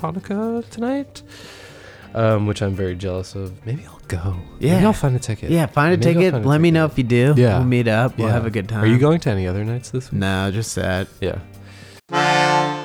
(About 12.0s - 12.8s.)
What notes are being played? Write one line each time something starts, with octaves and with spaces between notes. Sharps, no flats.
D3 F3 A4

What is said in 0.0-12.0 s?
Hanukkah tonight, um, which I'm very jealous of. Maybe I'll go. Maybe Yeah. I'll find a ticket. Yeah, find a Maybe ticket. find a Let me ticket. know if you do. Yeah. We'll meet up. We'll Yeah. have a good time. Are you going to any other nights this week? No, just that. Yeah.